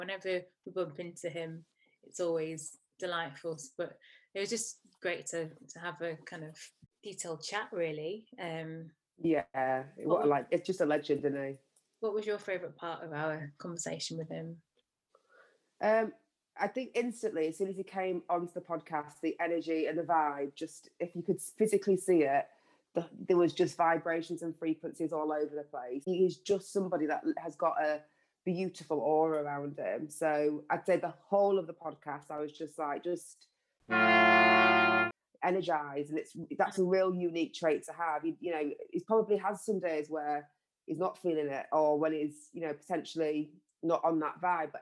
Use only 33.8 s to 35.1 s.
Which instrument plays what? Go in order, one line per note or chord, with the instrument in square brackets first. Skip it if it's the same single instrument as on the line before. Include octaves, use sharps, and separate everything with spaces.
[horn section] A2 F#3 F4